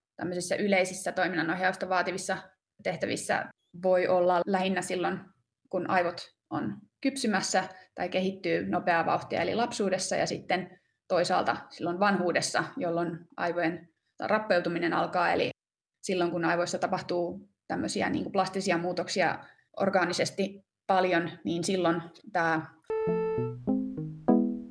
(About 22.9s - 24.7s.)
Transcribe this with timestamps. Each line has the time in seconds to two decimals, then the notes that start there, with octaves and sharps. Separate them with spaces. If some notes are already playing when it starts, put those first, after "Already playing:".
Already playing: A4
23.07 F3 A3
23.38 B2
23.67 G#3 C4
23.97 D#3
24.28 G#3 B3 E4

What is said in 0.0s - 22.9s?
tämmöisissä yleisissä toiminnanohjausta vaativissa tehtävissä voi olla lähinnä silloin, kun aivot on kypsymässä tai kehittyy nopeaa vauhtia, eli lapsuudessa, ja sitten toisaalta silloin vanhuudessa, jolloin aivojen rappeutuminen alkaa, eli silloin kun aivoissa tapahtuu tämmöisiä niin kuin plastisia muutoksia orgaanisesti paljon, niin silloin tämä